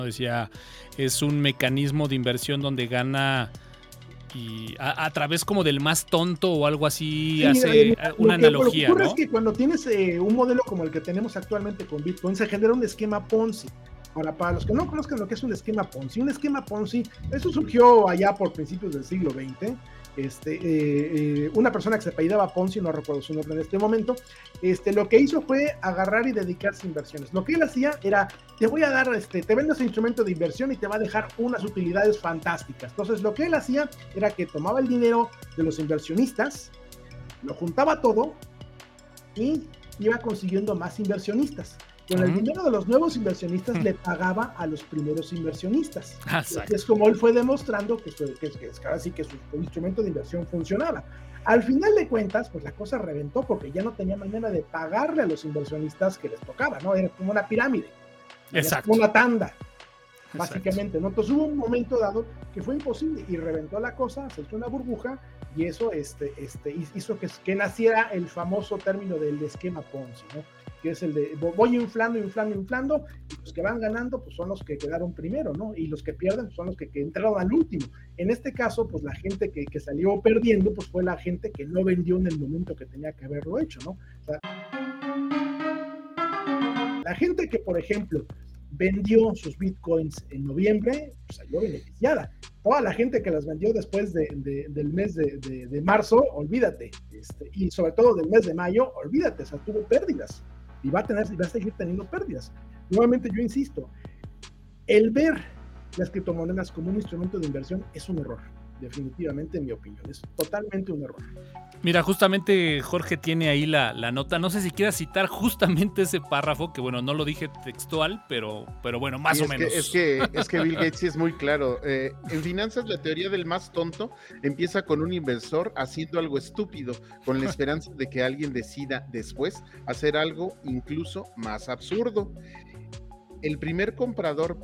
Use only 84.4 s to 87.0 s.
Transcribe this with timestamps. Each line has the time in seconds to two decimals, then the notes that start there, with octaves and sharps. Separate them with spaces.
84.43 F#3
84.72 C4
85.02 C#4
85.31 D4
85.60 D#4
86.17 E4
86.32 G4
86.47 C#4
86.61 A#3
86.76 A#3